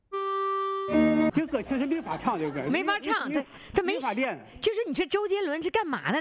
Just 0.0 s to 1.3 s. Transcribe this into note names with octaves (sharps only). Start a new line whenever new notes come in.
G4
D#2 D#4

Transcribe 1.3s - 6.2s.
这歌确实没法唱，这歌没法唱，他他没没法练。就是你说周杰伦是干嘛呢？